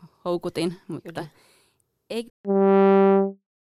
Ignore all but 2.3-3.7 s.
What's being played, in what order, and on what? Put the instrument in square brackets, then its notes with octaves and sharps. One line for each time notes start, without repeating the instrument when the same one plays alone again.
[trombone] G3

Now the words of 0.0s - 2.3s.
houkutin, mutta Kyllä ei,